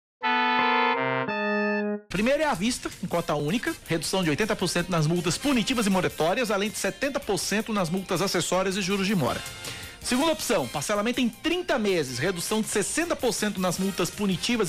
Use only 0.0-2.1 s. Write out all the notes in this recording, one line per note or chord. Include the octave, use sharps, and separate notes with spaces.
B3 A4 B4
A#4 C5
C3
G#3 D#5 A5